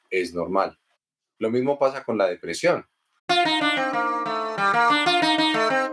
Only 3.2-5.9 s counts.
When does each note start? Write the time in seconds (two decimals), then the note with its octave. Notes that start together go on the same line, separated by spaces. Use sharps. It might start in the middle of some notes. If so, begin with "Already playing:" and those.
3.29 F4
3.45 D#4
3.61 D4
3.77 C4
3.93 A#3
4.26 A3
4.58 G3
4.74 A#3
4.90 D4
5.06 F4
5.22 D#4
5.38 D#4
5.54 A3
5.70 C4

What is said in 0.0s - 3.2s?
es normal. Lo mismo pasa con la depresión.